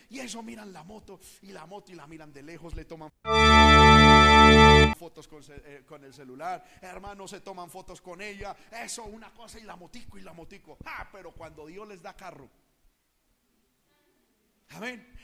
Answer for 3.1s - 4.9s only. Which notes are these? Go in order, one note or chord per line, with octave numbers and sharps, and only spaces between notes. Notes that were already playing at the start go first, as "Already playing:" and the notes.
D2 A4 E5 D6